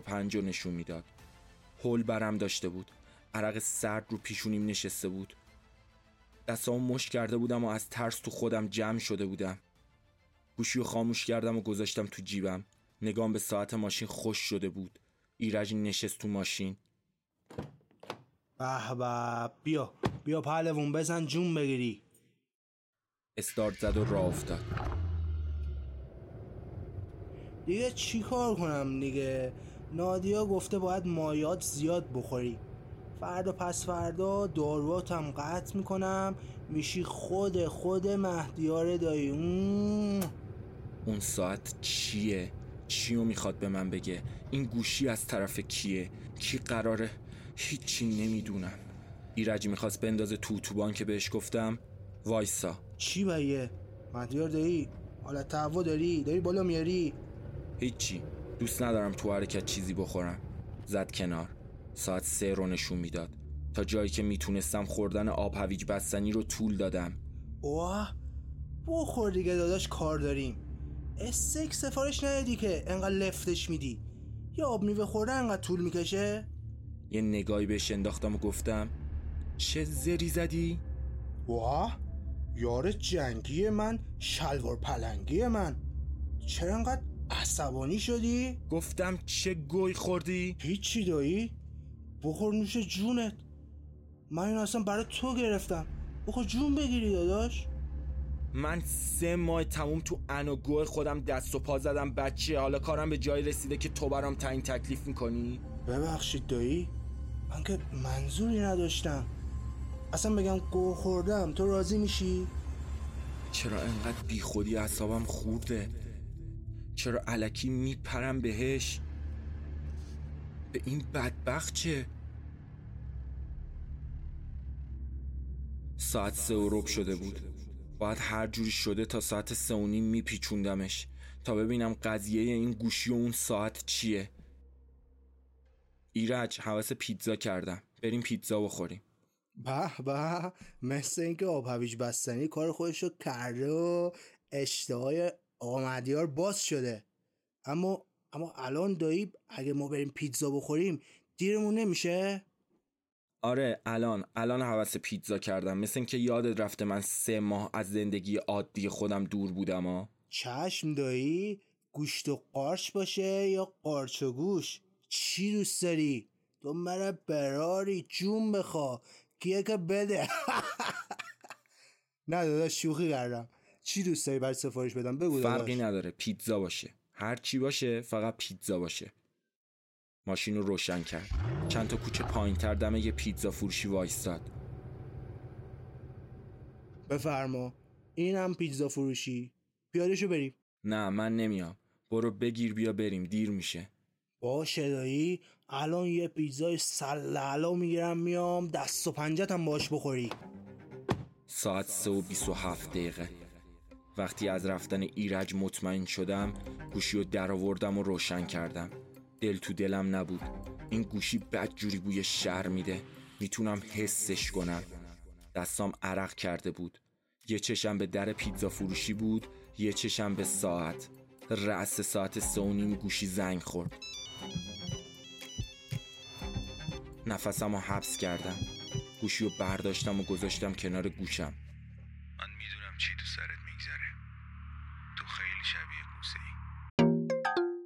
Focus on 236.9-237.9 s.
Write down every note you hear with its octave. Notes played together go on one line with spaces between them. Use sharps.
E3 A#3 F4 G4 C#5
C5
F#5 G5 A5 D#6 G6 G#6
F4